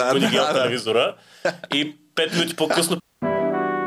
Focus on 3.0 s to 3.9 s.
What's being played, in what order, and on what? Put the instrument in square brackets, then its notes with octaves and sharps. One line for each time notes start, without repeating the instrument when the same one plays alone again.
[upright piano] E3 G3 [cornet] E4
[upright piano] B3 D4
[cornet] F#4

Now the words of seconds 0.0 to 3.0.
секунди да, гледам да. телевизора и 5 минути по-късно